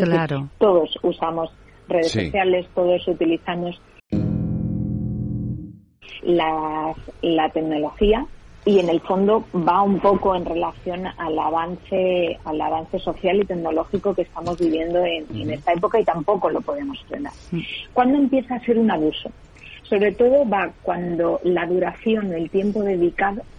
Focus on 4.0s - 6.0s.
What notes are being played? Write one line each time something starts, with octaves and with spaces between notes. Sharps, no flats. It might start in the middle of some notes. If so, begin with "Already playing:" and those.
E1 A#1 E2 G#2